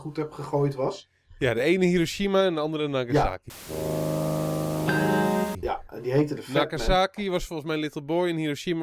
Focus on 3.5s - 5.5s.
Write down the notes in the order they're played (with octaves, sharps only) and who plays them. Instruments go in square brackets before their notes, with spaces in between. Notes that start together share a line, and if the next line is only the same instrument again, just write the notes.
[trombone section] G#1 D#2
[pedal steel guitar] F#3 G#3 G6